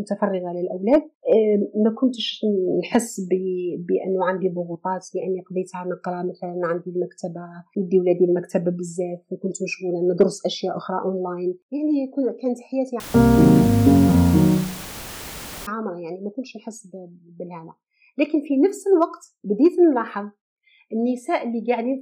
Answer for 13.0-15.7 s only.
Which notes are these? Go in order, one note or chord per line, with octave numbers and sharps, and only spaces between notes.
C2 A#3
C3 D#3 F#3
G#1
F#2 C#3
F2
D#3 F#3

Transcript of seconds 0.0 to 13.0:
متفرغة للأولاد. ما كنتش نحس بأنه عندي ضغوطات لأني قضيتها نقرا مثلا عندي المكتبة يدي ولادي المكتبة بزاف وكنت مشغولة ندرس أشياء أخرى أونلاين. يعني كانت حياتي